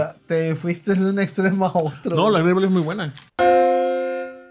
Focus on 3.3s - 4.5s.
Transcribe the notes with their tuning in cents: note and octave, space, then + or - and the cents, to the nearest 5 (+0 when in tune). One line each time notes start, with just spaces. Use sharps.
C4 +0 F4 +30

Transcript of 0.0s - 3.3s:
te, fuiste de un extremo a otro. No, la Great Value es muy buena.